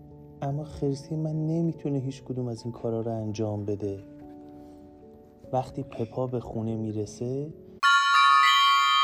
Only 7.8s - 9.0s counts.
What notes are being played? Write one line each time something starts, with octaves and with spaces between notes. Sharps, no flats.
C#6 F6 A6 F#7
D#6 A6 D7
B6 C7 F#7 G7